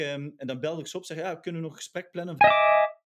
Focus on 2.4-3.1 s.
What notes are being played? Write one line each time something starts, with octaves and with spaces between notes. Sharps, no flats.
D#5 E5 G#5 D6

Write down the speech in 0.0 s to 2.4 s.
Um, en dan belde ik ze op, zeg, ja, kunnen we nog gesprek plannen of